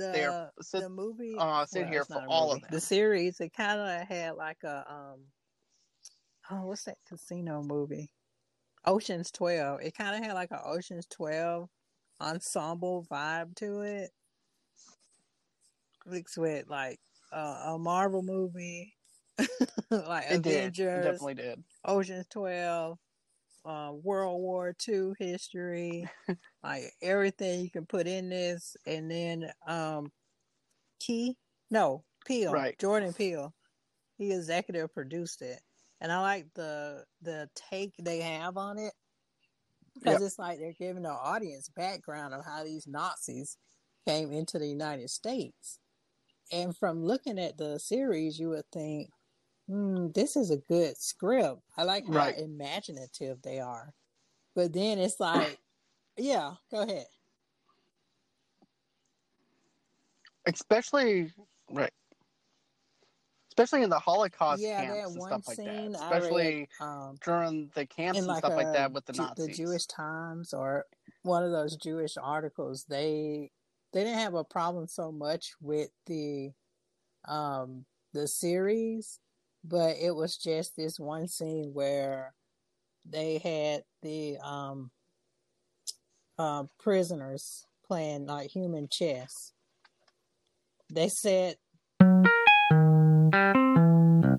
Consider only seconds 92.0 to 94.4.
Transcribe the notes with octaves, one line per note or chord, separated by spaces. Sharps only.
F#3
A#4
G#5
D#3
G3
C4
E3
C2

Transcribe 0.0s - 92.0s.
the- there. Sit, the movie, uh, sit here for all of movie. them. The series, it kind of had like a um, oh, what's that casino movie? Ocean's Twelve. It kind of had like an Ocean's Twelve ensemble vibe to it, mixed with like uh, a Marvel movie, like it did. It Avengers, definitely did. Ocean's Twelve, uh, World War Two history, like everything you can put in this, and then um, Key, no Peele, Right. Jordan Peele, he executive produced it, and I like the the take they have on it because Yep. it's like they're giving the audience background of how these Nazis came into the United States, and from looking at the series, you would think hmm, this is a good script. I like how Right. imaginative they are. But then it's like, yeah, go ahead. Especially, right. Especially in the Holocaust yeah, camps and stuff like that. Especially read um, during the camps and like stuff like that with the Nazis. the Jewish Times or one of those Jewish articles. They they didn't have a problem so much with the um the series, but it was just this one scene where they had the um uh, prisoners playing like human chess they said,